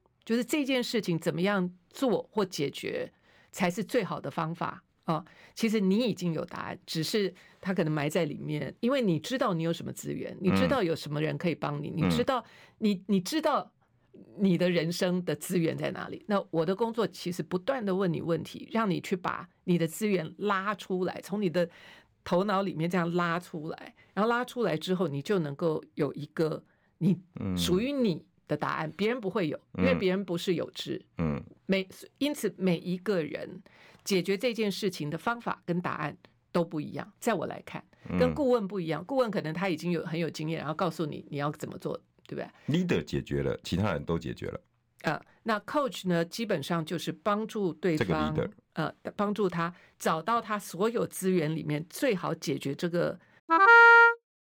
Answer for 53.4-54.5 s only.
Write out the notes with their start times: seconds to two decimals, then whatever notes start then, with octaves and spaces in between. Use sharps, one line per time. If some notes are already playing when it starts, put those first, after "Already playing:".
53.50 E4
53.59 G4
53.67 A#4